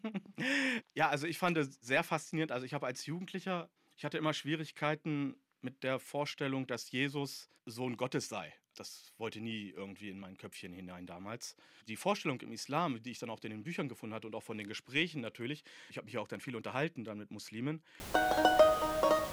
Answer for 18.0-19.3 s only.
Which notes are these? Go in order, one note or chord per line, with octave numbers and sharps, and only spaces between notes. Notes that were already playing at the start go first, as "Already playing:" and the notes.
D#3 F#5
G#5
D#4
F#5
D#3 D#5
D#4
D#4 C#5
D#5